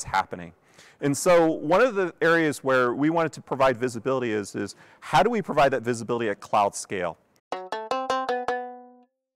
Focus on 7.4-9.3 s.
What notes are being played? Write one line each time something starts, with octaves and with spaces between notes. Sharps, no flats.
F#3
A3
C4
C4
B3
B3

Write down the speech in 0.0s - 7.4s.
happening. And so one of the areas where we wanted to provide visibility is, is how do we provide that visibility at cloud scale?